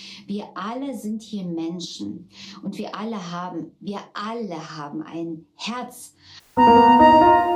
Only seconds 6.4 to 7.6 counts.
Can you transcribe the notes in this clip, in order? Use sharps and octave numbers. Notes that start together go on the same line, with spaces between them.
B3 A#5
A#3
B3
D#4 A#5
D#4
F4